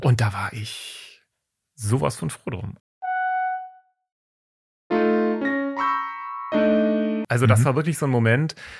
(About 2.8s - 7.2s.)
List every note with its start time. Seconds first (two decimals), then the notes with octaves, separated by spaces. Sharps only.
3.03 F#5
4.90 A3 D#4 F4 A4
5.41 C#4 A#6
5.77 A#5 B5 C#6 E6 G6
6.52 A3 D4 D#4 D#5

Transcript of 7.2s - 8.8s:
Also das mhm. war wirklich so ein Moment,